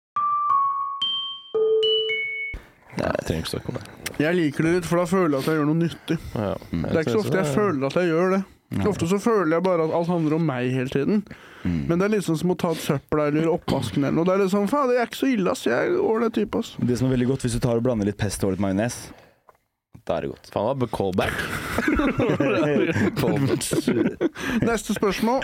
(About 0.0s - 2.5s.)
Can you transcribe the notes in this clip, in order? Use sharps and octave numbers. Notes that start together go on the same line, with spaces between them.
D6
C#6
G7
A4
F#7
C#7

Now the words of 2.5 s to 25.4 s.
Nei, jeg trenger ikke snakke om det. Jeg liker det litt, for da føler jeg at jeg gjør noe nyttig. Ja, Mm. Det er ikke så ofte jeg føler at jeg gjør det. Ofte så føler jeg bare at alt handler om meg hele tiden. Mm. Men det er liksom som å ta et søppel eller oppvasken eller noe. Det er liksom, faen, det er ikke så ille, ass. Jeg er ålreit type, ass. Det som er veldig godt, hvis du tar og blander litt pesto og litt majones, da er det godt. Faen, det var callback. Neste spørsmål.